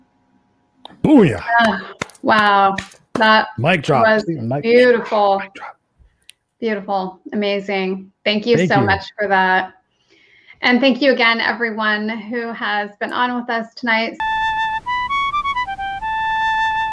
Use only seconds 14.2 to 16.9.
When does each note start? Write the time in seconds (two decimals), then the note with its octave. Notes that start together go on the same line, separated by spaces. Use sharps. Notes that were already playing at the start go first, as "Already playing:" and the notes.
Already playing: A5
14.86 B5
15.09 C#6
15.32 D6
15.43 C#6
15.55 B5
15.66 G5
15.78 G5
16.01 A5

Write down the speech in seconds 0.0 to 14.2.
Booyah. Uh, wow. That mic drop. was mic beautiful. Drop. Beautiful. Amazing. Thank you Thank so you. much for that. And thank you again, everyone who has been on with us tonight.